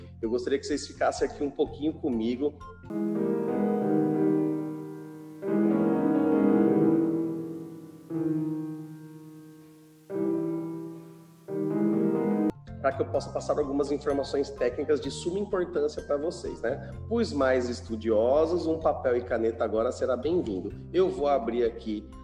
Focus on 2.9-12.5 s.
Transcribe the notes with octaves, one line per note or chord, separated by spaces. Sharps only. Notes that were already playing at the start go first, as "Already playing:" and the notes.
Already playing: E3 G#3
G3 A#3
G#3 B3
D#3 G3
D#3 G3
G3
E3 G#3
B3
A#3 C#4
B3 D#4
A#3 C#4
G#3 B3
E3 G#3
D#3 G3
E3
E3
D#3
G3
E3
D#3 G3
E3 G#3
G3 A#3
A#3
G#3 B3
D#4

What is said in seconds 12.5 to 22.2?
para que eu possa passar algumas informações técnicas de suma importância para vocês, né? Os mais estudiosos, um papel e caneta agora será bem-vindo. Eu vou abrir aqui